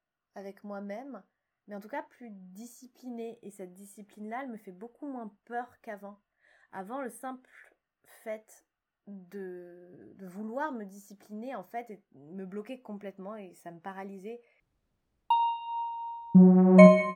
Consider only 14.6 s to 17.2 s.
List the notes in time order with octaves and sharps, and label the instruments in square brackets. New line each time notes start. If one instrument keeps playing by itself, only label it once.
[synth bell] A#5
[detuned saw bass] F#3
[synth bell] D#5 C6 C#7